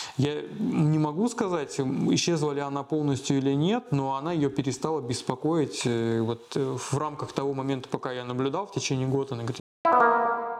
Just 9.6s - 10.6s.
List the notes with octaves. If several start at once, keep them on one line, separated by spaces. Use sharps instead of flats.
E4
B3
A#3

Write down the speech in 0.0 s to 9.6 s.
я не могу сказать, исчезла ли она полностью или нет, но она ее перестала беспокоить э, вот э, в рамках того момента, пока я наблюдал в течение года, она говорит,